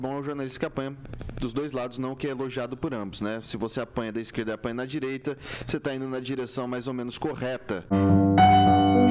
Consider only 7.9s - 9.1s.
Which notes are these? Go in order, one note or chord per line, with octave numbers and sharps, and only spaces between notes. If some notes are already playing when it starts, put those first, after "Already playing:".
Already playing: G2
G2
G2 F#5
G2
B3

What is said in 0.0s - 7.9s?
bom é o jornalista que apanha dos dois lados, não que é elogiado por ambos, né? Se você apanha da esquerda e apanha na direita, você está indo na direção mais ou menos correta,